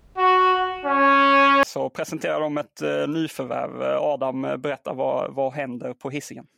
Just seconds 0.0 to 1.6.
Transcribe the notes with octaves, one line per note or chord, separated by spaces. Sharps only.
F#4
C#4